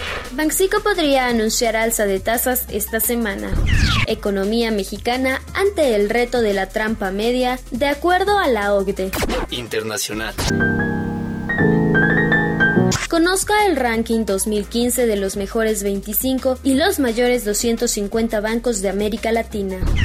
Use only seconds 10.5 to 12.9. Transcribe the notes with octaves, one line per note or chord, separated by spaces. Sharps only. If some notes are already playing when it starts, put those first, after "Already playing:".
Already playing: G2 E3 G3 A#3 G6
G6
G#6
A#6
E2 C#3 E3 A3 A6
G6
G#6
A6
A#6
A6
G6
B2 F#3